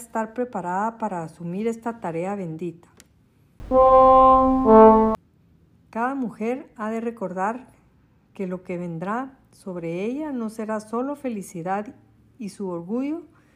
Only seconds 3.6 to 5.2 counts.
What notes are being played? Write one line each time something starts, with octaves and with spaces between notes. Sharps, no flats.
C4
A3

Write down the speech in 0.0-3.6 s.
estar preparada para asumir esta tarea bendita.